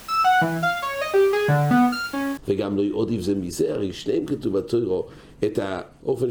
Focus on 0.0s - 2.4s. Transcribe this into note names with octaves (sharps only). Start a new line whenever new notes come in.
E6
F#5
E3
F5
C#5
D#5
G4
G#4
D3
B3
F6
C#4